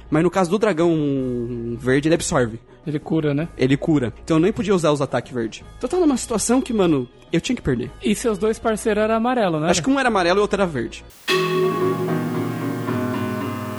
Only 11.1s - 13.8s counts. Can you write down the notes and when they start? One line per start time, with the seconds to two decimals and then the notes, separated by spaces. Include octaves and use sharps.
11.28 E3 G#3 F#4
11.55 G#3
11.63 A#3
11.71 E3 G#3
11.81 A#2 C#3
12.08 B2 D#3
12.34 A#2 C#3
12.61 A#2 C#3
12.87 G#2 B2
13.14 G#2
13.41 G#2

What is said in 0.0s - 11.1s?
Mas no caso do dragão verde, ele absorve. Ele cura, né? Ele cura. Então eu nem podia usar os ataques verde. Então eu tava numa situação que, mano, eu tinha que perder. E seus dois parceiros eram amarelo, né? Acho que um era amarelo e o outro era verde.